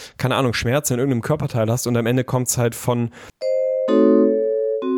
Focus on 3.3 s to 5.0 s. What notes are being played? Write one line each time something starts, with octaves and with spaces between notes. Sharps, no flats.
C5 D#5
A3 C4 D#4 F#4 A4 C#5
C4 F#4